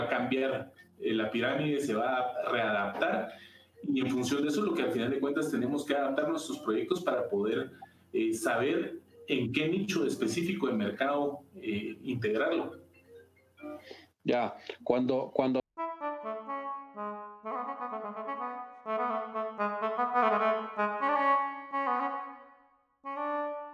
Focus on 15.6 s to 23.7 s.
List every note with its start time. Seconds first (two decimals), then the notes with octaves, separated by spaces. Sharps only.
15.78 E4
16.01 D4
16.24 A3
16.48 C#4
16.96 G#3
17.44 A3
17.51 C#4
17.56 B3
17.67 C#4
17.80 B3
17.92 A3
18.04 G#3
18.15 A3
18.27 C#4
18.40 B3
18.87 A3
18.98 B3
19.10 A3
19.34 A3
19.59 G#3
19.82 A3
19.98 B3
20.14 B3
20.22 A3
20.31 G#3
20.39 A3
20.78 G#3
21.01 C#4
21.08 D4
21.16 C#4
21.72 C#4
21.87 B3
22.00 C#4
23.05 C#4
23.16 D4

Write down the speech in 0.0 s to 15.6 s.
a cambiar, la pirámide se va a readaptar y en función de eso lo que al final de cuentas tenemos que adaptar nuestros proyectos para poder eh, saber en qué nicho específico de mercado eh, integrarlo. Ya, cuando, cuando